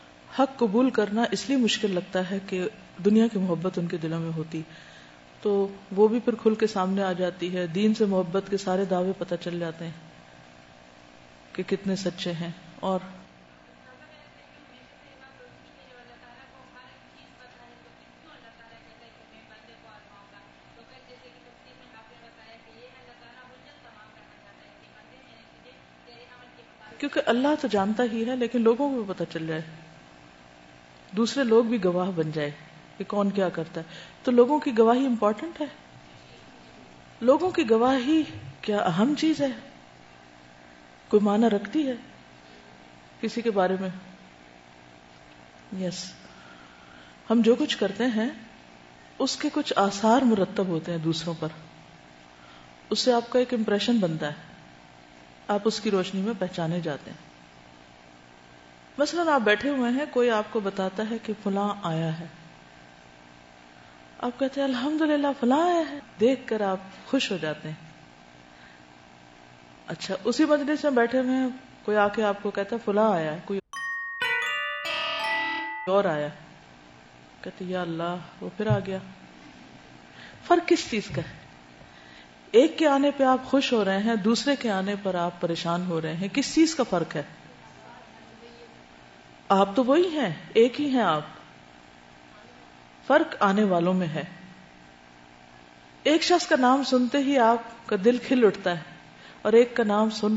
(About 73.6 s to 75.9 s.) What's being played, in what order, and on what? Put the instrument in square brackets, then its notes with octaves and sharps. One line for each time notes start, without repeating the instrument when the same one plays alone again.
[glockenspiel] C#6 A#6
[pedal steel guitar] A#4 B4 [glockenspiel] F#6 B6 D#7
[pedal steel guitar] D5 [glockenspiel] D#6 F7
[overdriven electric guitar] E4 D#5 [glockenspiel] E7 G7
[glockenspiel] A5 B6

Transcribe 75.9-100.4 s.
اور آیا کہتے یا اللہ، وہ پھر آ گیا۔ فرق کس چیز کا ہے؟ ایک کے آنے پہ آپ خوش ہو رہے ہیں، دوسرے کے آنے پر آپ پریشان ہو رہے ہیں۔ کس چیز کا فرق ہے؟ آپ تو وہی ہیں، ایک ہی ہیں آپ۔ فرق آنے والوں میں ہے۔ ایک شخص کا نام سنتے ہی آپ کا دل کھل اٹھتا ہے اور ایک کا نام سن